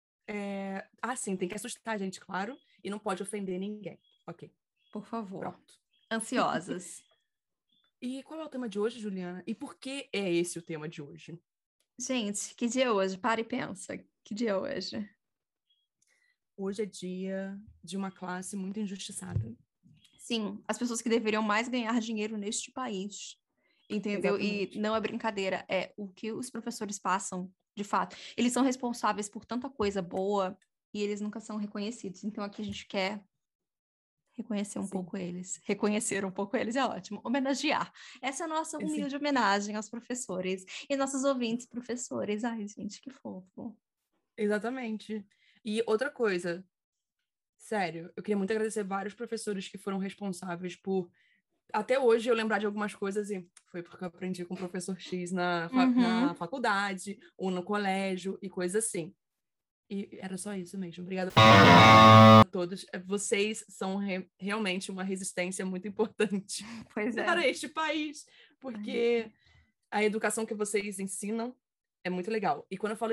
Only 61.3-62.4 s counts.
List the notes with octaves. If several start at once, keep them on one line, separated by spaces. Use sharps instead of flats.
A2
G2
F2
A2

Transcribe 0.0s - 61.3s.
É... Ah, sim, tem que assustar a gente, claro, e não pode ofender ninguém. Ok, Por favor. pronto. Ansiosas. E qual é o tema de hoje, Juliana? E por que é esse o tema de hoje? gente, que dia é hoje? Para e pensa. Que dia é hoje? Hoje é dia de uma classe muito injustiçada. Sim, as pessoas que deveriam mais ganhar dinheiro neste país. Entendeu? Exatamente. E não é brincadeira, é o que os professores passam, de fato. Eles são responsáveis por tanta coisa boa e eles nunca são reconhecidos. Então aqui a gente quer reconhecer um Sim. pouco eles. Reconhecer um pouco eles é ótimo. Homenagear. Essa é a nossa Sim. humilde homenagem aos professores e nossos ouvintes professores. Ai, gente, que fofo. Exatamente. E outra coisa, sério, eu queria muito agradecer vários professores que foram responsáveis por. Até hoje eu lembrar de algumas coisas e foi porque eu aprendi com o professor X na, fa- Uhum. na faculdade ou no colégio e coisas assim. E era só isso mesmo. Obrigada